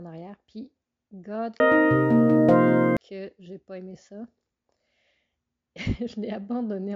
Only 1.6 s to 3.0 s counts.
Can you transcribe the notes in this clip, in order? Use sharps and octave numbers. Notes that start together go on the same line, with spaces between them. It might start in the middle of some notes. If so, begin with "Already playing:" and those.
Already playing: C4 A#4 D#5
D#4
C3
A#3
D#4
F3 C5 F5
C4